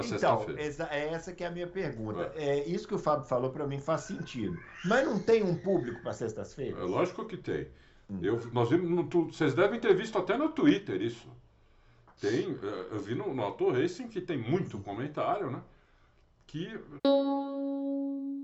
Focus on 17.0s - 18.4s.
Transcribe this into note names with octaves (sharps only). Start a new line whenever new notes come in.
C#4